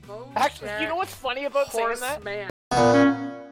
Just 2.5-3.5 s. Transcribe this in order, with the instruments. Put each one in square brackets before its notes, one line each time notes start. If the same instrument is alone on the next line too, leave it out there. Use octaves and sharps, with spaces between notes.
[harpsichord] B2
[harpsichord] A#2 [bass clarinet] B3
[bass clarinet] C#4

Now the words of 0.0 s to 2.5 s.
Actually, you know what's funny about saying that? Horseman.